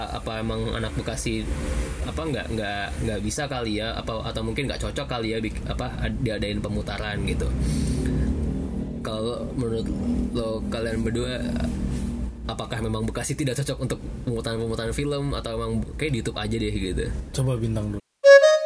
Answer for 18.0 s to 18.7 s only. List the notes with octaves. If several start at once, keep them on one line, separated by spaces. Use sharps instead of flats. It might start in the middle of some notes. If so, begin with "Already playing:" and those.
C#5
D#5